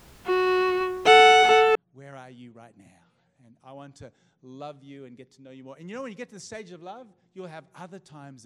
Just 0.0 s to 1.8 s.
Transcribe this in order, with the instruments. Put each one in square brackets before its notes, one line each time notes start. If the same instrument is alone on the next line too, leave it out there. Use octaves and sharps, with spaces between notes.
[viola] F#4
[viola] A4 [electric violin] F#5
[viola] A4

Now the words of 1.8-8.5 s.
where are you right now? And I want to love you and get to know you more. And you know, when you get to the stage of love, you'll have other times